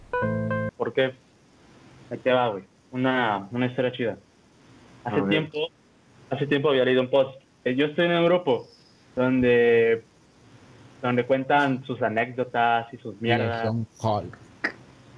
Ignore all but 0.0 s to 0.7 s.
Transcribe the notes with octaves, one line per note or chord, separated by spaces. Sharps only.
B4
A2 E3 A3 C5
C5